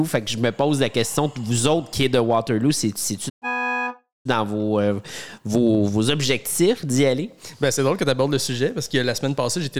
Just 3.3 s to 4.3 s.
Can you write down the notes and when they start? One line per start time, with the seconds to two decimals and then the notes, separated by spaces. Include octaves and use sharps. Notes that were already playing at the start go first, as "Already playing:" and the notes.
3.43 B3 G#5